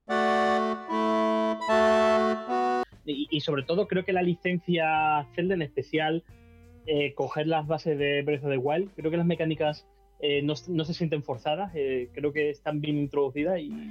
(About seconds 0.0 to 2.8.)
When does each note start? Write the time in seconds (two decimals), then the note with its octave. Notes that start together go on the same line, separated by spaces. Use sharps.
0.09 A3 F#4 D5 F#5
0.89 A3 E4
1.61 B5
1.68 A3 F#4 E5 A5
2.48 B3 F#4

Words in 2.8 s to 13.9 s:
Y, sobre todo creo que la licencia Zelda en especial eh, coger las bases de Breath of the Wild. Creo que las mecánicas eh, no, se sienten forzadas, creo que están bien introducidas y,